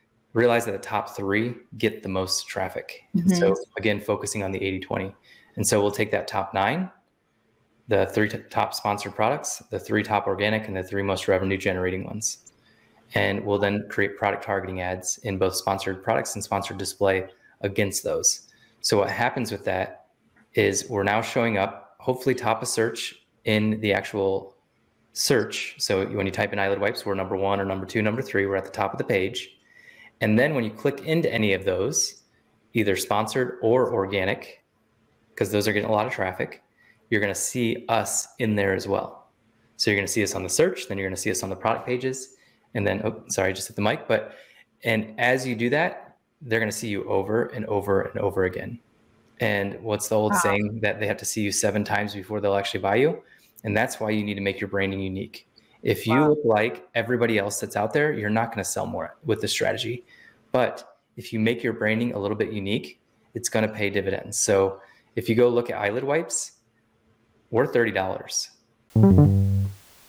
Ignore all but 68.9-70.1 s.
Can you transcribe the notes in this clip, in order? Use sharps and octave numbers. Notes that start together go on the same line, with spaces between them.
A2
G3
F#2
D3
G2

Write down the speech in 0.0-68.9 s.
realize that the top three get the most traffic. Mm-hmm. So again, focusing on the 80 20. And so we'll take that top nine the three t- top sponsored products, the three top organic, and the three most revenue generating ones. And we'll then create product targeting ads in both sponsored products and sponsored display against those. So what happens with that is we're now showing up, hopefully top of search in the actual search. So when you type in eyelid wipes, we're number one or number two, number three, we're at the top of the page. And then when you click into any of those, either sponsored or organic, because those are getting a lot of traffic, you're going to see us in there as well. So you're going to see us on the search, then you're going to see us on the product pages, and then oh, sorry, I just hit the mic. But and as you do that, they're going to see you over and over and over again. And what's the old wow. saying that they have to see you seven times before they'll actually buy you? And that's why you need to make your branding unique. If you wow. look like everybody else that's out there, you're not going to sell more with this strategy. But if you make your branding a little bit unique, it's going to pay dividends. So if you go look at eyelid wipes, we're $30.